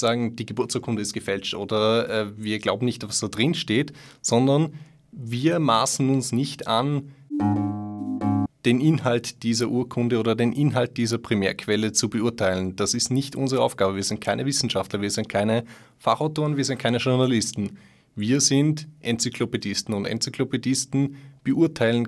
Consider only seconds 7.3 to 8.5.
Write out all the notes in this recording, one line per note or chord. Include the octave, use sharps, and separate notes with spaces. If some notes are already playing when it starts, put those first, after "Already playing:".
Already playing: D4
G#2
G#2
C#4
C4
G#2 C#4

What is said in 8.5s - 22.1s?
den Inhalt dieser Urkunde oder den Inhalt dieser Primärquelle zu beurteilen. Das ist nicht unsere Aufgabe. Wir sind keine Wissenschaftler, wir sind keine Fachautoren, wir sind keine Journalisten. Wir sind Enzyklopädisten und Enzyklopädisten beurteilen